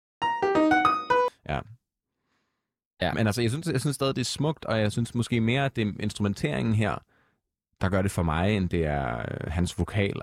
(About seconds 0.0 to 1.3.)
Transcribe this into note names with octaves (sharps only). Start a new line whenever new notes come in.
A#5
G4
D#4
F#5
D#6
B4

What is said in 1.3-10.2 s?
ja. Ja, men altså, jeg synes, jeg synes stadig, det er smukt, og jeg synes måske mere, at det er instrumenteringen her, der gør det for mig, end det er øh, hans vokal.